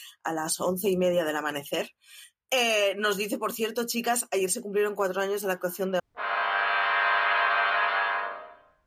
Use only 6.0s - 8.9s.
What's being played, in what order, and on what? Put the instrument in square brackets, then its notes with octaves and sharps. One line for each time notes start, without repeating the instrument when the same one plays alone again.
[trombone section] G2 D#3 G#3 A#3 C4